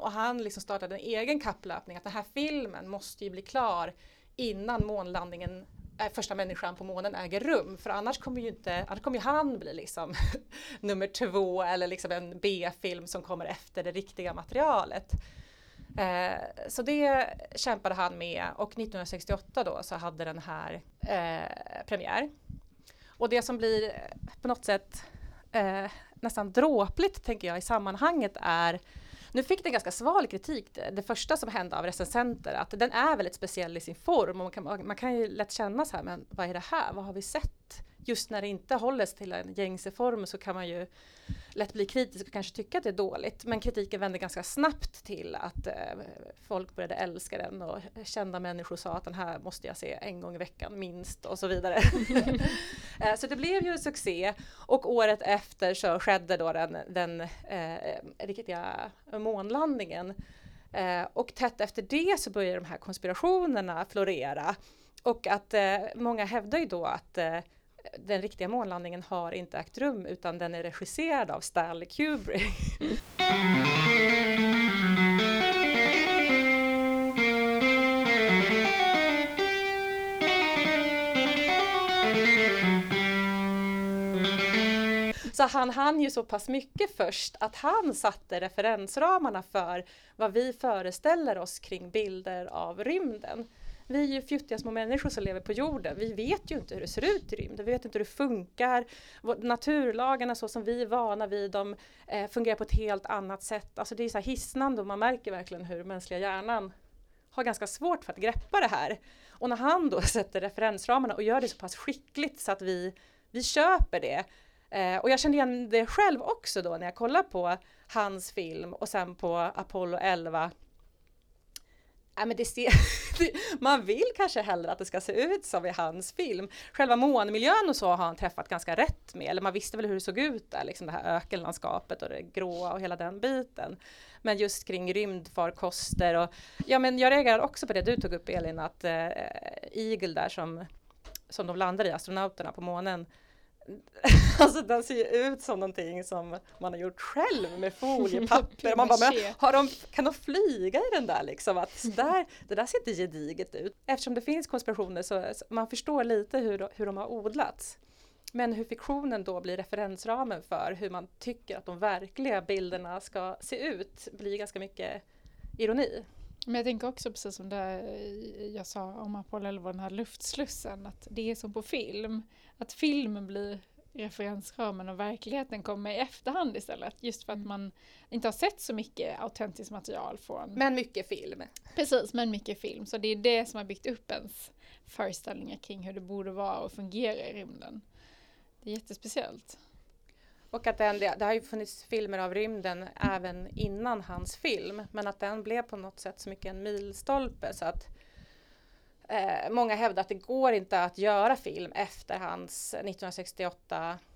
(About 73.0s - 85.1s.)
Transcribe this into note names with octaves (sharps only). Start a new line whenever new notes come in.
F#4
G3
F#3
C3
D3
D#3
A#3
A3
A#3
A3
A3
A#3
G3
F#3
F#3
A3
F#4
F#4
D4
A#3
D4
F#4
D#4
F#4
D4
C4
A#3
C4
A#3
A3
F#3
G3
A3
G4
F#4
D#4
D4
G4
D#4
F#4
D#4
D4
D#4
D4
C4
D4
D4
F#4
G4
F#4
F#4
A3
A3
A#3
A3
G3
F#3
G3
F#3
G3
G3
A3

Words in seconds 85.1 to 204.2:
Så han hann ju så pass mycket först att han satte referensramarna för vad vi föreställer oss kring bilder av rymden. Vi är ju fjuttiga små människor som lever på jorden. Vi vet ju inte hur det ser ut i rymden. Vi vet inte hur det funkar. Naturlagarna så som vi är vana vid dem eh, fungerar på ett helt annat sätt. Alltså det är så här hisnande och man märker verkligen hur mänskliga hjärnan har ganska svårt för att greppa det här. Och när han då sätter referensramarna och gör det så pass skickligt så att vi vi köper det. Eh, och jag kände igen det själv också då när jag kollade på hans film och sen på Apollo 11 Nej, men det ser, man vill kanske hellre att det ska se ut som i hans film. Själva månmiljön och så har han träffat ganska rätt med, eller man visste väl hur det såg ut där, liksom det här ökenlandskapet och det gråa och hela den biten. Men just kring rymdfarkoster och ja men jag reagerar också på det du tog upp Elin, att eh, Eagle där som, som de landar i, astronauterna på månen, Alltså den ser ju ut som någonting som man har gjort själv med foliepapper. man bara, men har de, kan de flyga i den där liksom? Att där, det där ser inte gediget ut. Eftersom det finns konspirationer så, så man förstår lite hur, hur de har odlats. Men hur fiktionen då blir referensramen för hur man tycker att de verkliga bilderna ska se ut blir ganska mycket ironi. Men jag tänker också precis som det jag sa om Apollo 11, den här luftslussen, att det är som på film. Att filmen blir referensramen och verkligheten kommer i efterhand istället. Just för att mm. man inte har sett så mycket autentiskt material från... Men mycket film. Precis, men mycket film. Så det är det som har byggt upp ens föreställningar kring hur det borde vara och fungera i rymden. Det är jättespeciellt. Och att den, det, det har ju funnits filmer av rymden även innan hans film, men att den blev på något sätt så mycket en milstolpe så att eh, många hävdar att det går inte att göra film efter hans 1968,